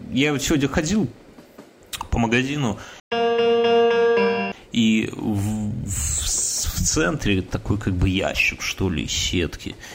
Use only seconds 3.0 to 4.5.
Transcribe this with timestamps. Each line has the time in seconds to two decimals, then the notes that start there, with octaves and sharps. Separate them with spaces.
3.12 A#3
3.39 A#3
3.64 A#3
3.91 A#3
4.17 G3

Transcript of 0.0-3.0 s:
Я вот сегодня ходил по магазину,